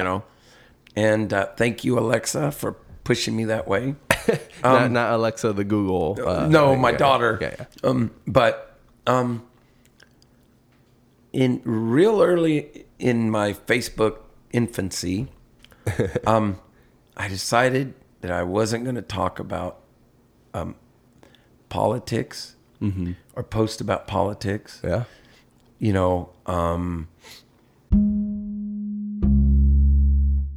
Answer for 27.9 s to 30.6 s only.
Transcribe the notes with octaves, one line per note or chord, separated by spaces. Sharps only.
G#3
C#2